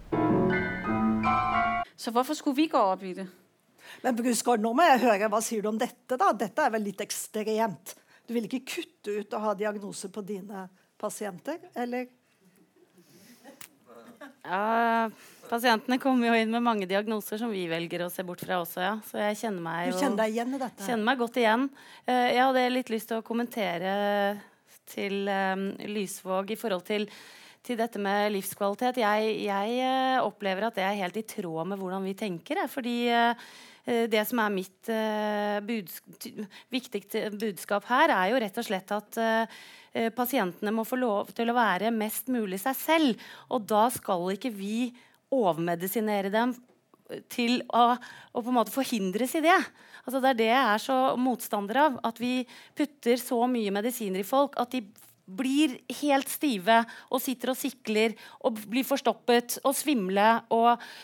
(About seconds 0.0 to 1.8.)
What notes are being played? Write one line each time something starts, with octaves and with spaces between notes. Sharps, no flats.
A#2 D#3 E4 F4 A4
F#2 C#3
F#6 G6 A6 B6 C7
A2 A3 D#6
F#5 G5 C6 D6 E6 D7
F5 C#6 F6 B6 C#7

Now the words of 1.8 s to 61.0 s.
Så hvorfor skulle vi gå opp i det? Men Brusgaard, nå må jeg høre, hva sier du om dette? da? Dette er vel litt ekstremt? Du vil ikke kutte ut å ha diagnoser på dine pasienter, eller? Ja, Pasientene kommer jo inn med mange diagnoser som vi velger å se bort fra også. ja. Så jeg kjenner meg, jo, du kjenner deg igjen? Kjenner meg godt igjen. Uh, jeg hadde litt lyst til å kommentere til um, Lysvåg i forhold til, til dette med livskvalitet. Jeg, jeg uh, opplever at det er helt i tråd med hvordan vi tenker. Jeg, fordi uh, det som er mitt budsk viktigste budskap her, er jo rett og slett at Eh, pasientene må få lov til å være mest mulig seg selv. Og da skal ikke vi overmedisinere dem til å, å, på en måte forhindres i det. Altså det er det jeg er så motstander av. At vi putter så mye medisiner i folk at de blir helt stive og sitter og sikler og blir forstoppet og svimle og